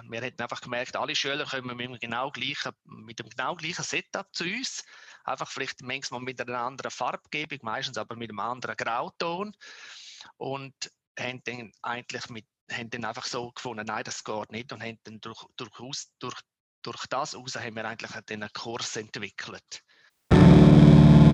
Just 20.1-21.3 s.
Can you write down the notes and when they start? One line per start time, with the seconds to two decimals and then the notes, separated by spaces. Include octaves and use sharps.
20.31 A1 D2 D3 F#3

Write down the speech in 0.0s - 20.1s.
Wir hätten einfach gemerkt, alle Schüler kommen mit dem genau gleichen, mit dem genau gleichen Setup zu uns. Einfach vielleicht manchmal mit einer anderen Farbgebung, meistens aber mit einem anderen Grauton. Und haben dann eigentlich mit haben dann einfach so gefunden, nein, das geht nicht und haben dann durch, durchaus, durch, durch das heraus haben wir eigentlich einen Kurs entwickelt